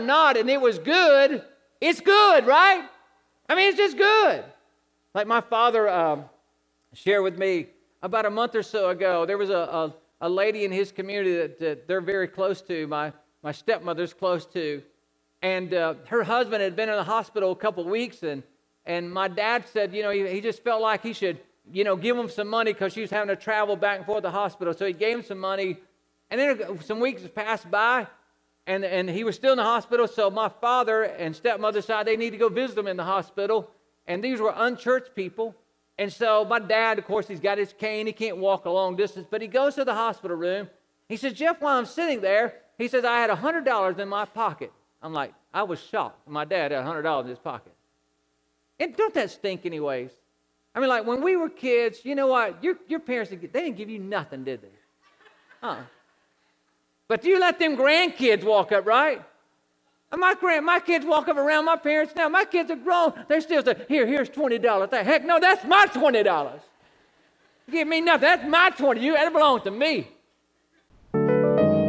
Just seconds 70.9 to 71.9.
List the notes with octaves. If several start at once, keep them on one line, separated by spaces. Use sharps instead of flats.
D3 F#3 A3 A4
B4
D5
F#2 D#3 G#3 C#4 D#5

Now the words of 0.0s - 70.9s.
not, and it was good, it's good, right? I mean, it's just good. Like my father um, shared with me about a month or so ago, there was a, a, a lady in his community that, that, they're very close to, my, my stepmother's close to, and uh, her husband had been in the hospital a couple weeks, and, and my dad said, you know, he, he just felt like he should you know, give him some money because she was having to travel back and forth to the hospital. So he gave him some money. And then some weeks passed by, and, and he was still in the hospital. So my father and stepmother side, they need to go visit him in the hospital. And these were unchurched people. And so my dad, of course, he's got his cane. He can't walk a long distance, but he goes to the hospital room. He says, Jeff, while I'm sitting there, he says, I had $100 in my pocket. I'm like, I was shocked. My dad had $100 in his pocket. And don't that stink, anyways? I mean, like when we were kids, you know what? Your, your parents, they didn't give you nothing, did they? Huh. But you let them grandkids walk up, right? My grand, my kids walk up around my parents now. My kids are grown. They still say, "Here, here's twenty dollars." Heck, no, that's my twenty dollars. Give me nothing. That's my twenty. You, that belongs to me.